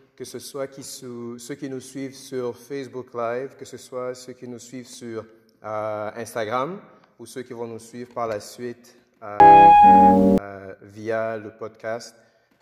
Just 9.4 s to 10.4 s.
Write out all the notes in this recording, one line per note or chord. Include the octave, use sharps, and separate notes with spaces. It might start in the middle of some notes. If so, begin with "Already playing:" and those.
Already playing: G2 E3 G3 G#5
G2 G3 A#3 C#4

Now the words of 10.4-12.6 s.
via le podcast.